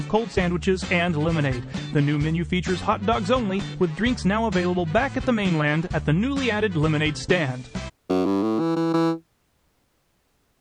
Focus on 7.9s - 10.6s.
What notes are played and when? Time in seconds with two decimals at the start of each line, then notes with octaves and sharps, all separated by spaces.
8.10 F#2
8.26 G2
8.43 A2
8.60 E3
8.76 E3
8.94 E3